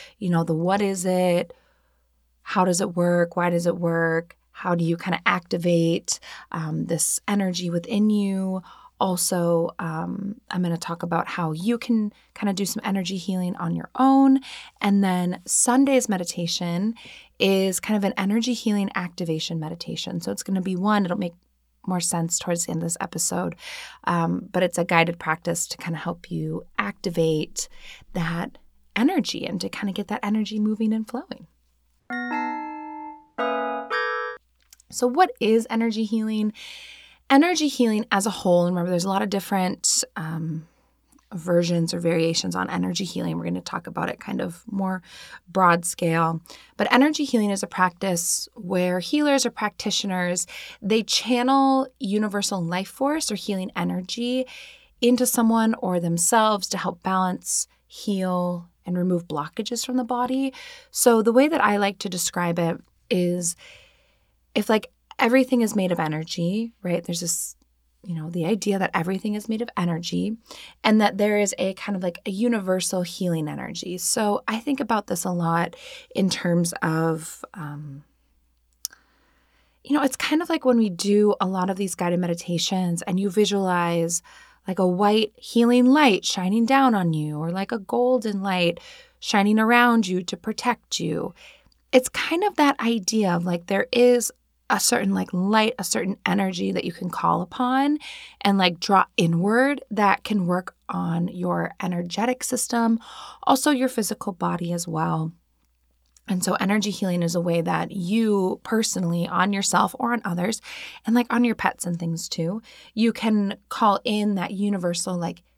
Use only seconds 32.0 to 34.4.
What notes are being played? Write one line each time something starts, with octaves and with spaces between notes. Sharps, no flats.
B3 A#6
D#4 A5 C7
A#3 C#4 B4 E5 G#5 D#6
A4 B4 D6 G6 G#6 A#6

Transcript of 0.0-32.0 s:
you know, the what is it, how does it work, why does it work, how do you kind of activate um, this energy within you. Also, um, I'm going to talk about how you can kind of do some energy healing on your own. And then Sunday's meditation is kind of an energy healing activation meditation. So it's going to be one, it'll make more sense towards the end of this episode. Um, but it's a guided practice to kind of help you activate that energy and to kind of get that energy moving and flowing.